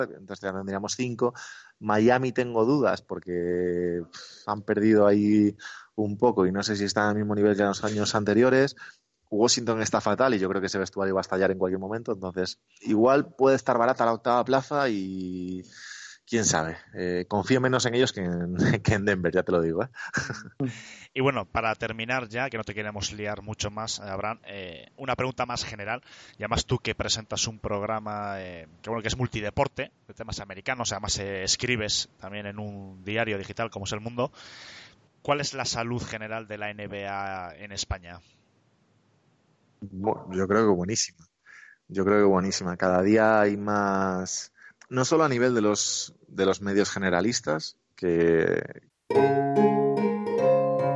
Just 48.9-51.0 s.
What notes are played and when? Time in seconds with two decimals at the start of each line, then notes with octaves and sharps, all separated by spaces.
49.10 A#4
49.15 C#3 G#4
49.56 G#3 G#4
49.97 G#3 A#4
50.26 A#4
50.38 C#3 C5
50.79 C#3